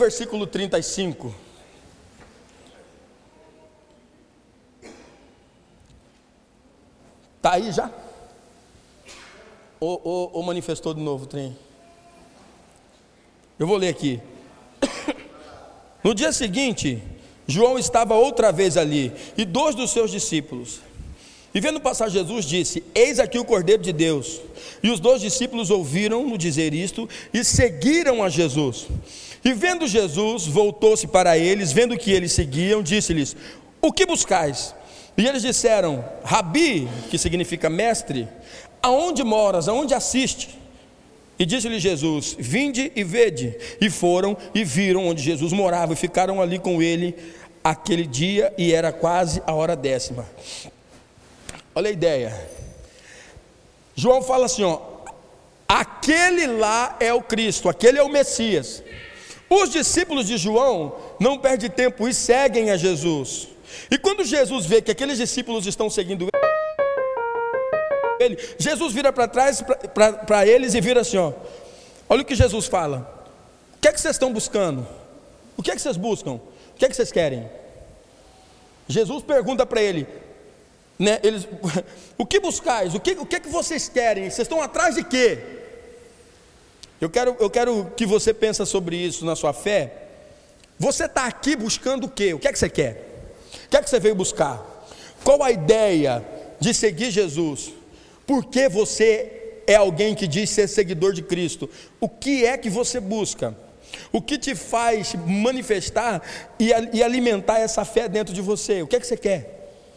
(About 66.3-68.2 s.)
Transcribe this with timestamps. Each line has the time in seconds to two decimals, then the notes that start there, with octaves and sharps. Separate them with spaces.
66.34 C#5
66.43 D#5
66.79 C#5
66.97 C5
67.17 A#4
67.35 A#4
67.54 C5
67.73 D#5
67.91 C#5
68.03 A#4